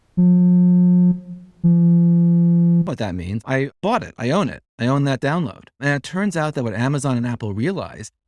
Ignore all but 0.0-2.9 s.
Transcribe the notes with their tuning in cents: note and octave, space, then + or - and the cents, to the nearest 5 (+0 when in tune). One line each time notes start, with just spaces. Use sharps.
F3 +40
F3 -35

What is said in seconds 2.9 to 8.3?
what that means. I bought it. I own it. I own that download. And it turns out that what Amazon and Apple realized